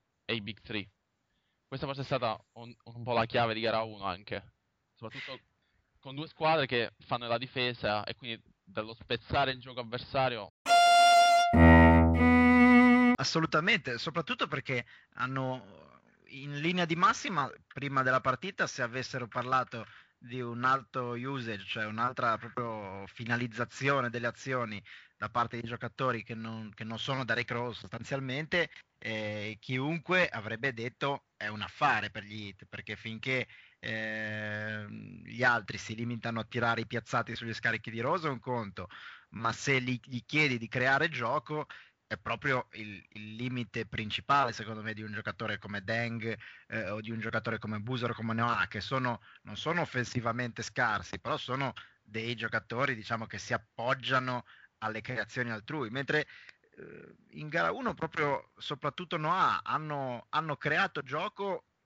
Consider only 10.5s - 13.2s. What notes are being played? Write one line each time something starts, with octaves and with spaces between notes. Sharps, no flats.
F5
E2
B3